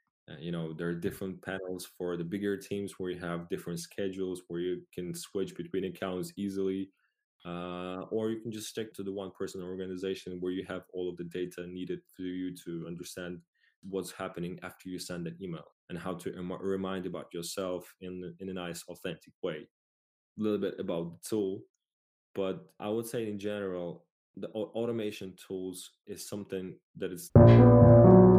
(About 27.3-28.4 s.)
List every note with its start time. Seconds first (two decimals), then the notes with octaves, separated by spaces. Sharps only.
27.36 A#1
27.58 B3
27.82 A#2
28.04 F#3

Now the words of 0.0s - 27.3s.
uh, you know there are different panels for the bigger teams where you have different schedules where you can switch between accounts easily uh, or you can just stick to the one person organization where you have all of the data needed for you to understand what's happening after you send an email and how to em- remind about yourself in in a nice authentic way little bit about the tool but i would say in general the automation tools is something that is